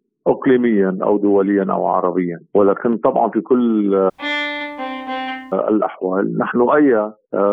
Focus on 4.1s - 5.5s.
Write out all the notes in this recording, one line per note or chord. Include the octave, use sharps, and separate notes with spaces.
D4
C4
C4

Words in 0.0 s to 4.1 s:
اقليميا أو دوليا أو عربيا. ولكن طبعا في كل